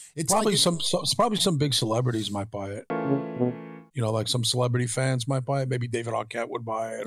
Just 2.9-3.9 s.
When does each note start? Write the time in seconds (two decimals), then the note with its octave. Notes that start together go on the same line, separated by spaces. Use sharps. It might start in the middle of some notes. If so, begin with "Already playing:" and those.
Already playing: E3 A3 C#4 F4 A#4
3.05 C#3
3.37 B2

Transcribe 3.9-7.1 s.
You know, like some celebrity fans might buy it. Maybe David Arquette would buy it.